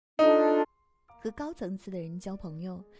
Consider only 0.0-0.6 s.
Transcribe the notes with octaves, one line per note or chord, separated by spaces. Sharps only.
D4 D#4 F4 A4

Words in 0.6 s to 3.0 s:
和高层次的人交朋友，